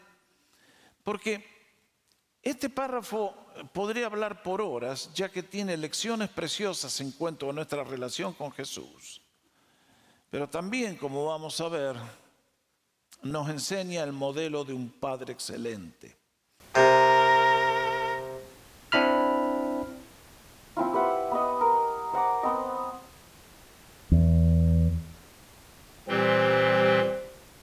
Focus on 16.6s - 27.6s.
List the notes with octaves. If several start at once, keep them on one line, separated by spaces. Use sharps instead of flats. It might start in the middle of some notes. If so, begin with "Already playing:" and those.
C3 A#4
C4 D4 E4 B5 F6
F3 C4 E4 F4
G4 B4 E5 F#5
B3 B4 D#5
A#4
C5 F#5 A#5 D6
B3 C4 D#5
E2
A#2 E3 G3 C4 C5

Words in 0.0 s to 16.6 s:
porque este párrafo podría hablar por horas, ya que tiene lecciones preciosas en cuanto a nuestra relación con Jesús. Pero también, como vamos a ver, nos enseña el modelo de un Padre excelente.